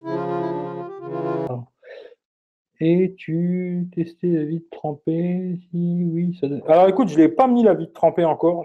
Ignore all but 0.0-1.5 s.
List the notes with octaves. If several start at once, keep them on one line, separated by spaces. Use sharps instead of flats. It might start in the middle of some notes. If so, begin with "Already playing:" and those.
C#3 F3 E4
F4
F4
E4
D4
F4
F4
G4
C#3 E3 F4
F4
F4